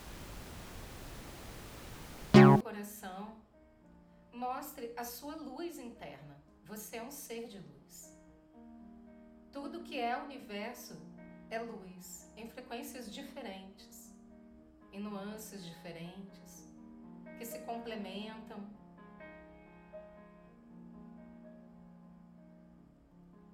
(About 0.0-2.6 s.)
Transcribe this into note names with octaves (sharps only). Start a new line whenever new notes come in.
C#3 G#3 F#4 G5